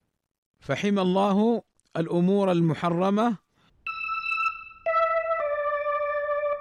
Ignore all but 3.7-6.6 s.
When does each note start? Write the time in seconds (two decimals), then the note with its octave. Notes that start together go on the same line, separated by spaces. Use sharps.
3.87 E6
4.86 E5
5.40 D5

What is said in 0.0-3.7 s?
فحمى الله الأمور المحرمة